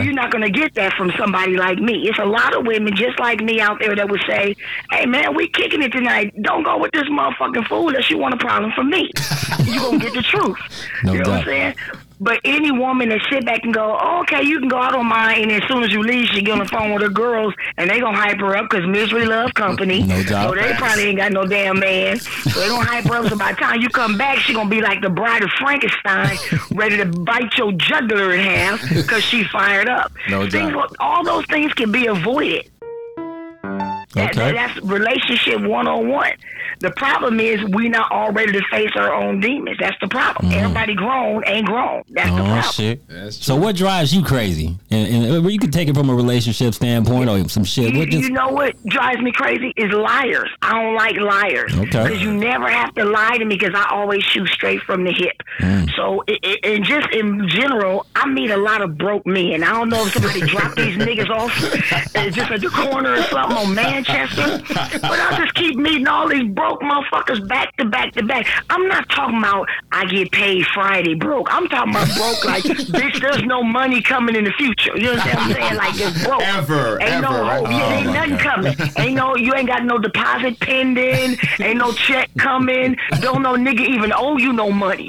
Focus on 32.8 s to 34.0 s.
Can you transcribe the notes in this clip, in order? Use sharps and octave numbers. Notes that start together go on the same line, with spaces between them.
A#4
E4
G2
A5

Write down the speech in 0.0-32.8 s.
So you're not going to get that from somebody like me. It's a lot of women just like me out there that would say, "Hey man, we kicking it tonight. Don't go with this motherfucking fool unless you want a problem from me. you gonna get the truth. No you know doubt. what I'm saying? But any woman that sit back and go, oh, okay, you can go out on mine, and as soon as you leave, she get on the phone with her girls, and they gonna hype her up because misery love company. No doubt. So they probably ain't got no damn man. So they gonna hype her up. So by the time you come back, she gonna be like the bride of Frankenstein, ready to bite your jugular in half because she fired up. No things, doubt. All those things can be avoided.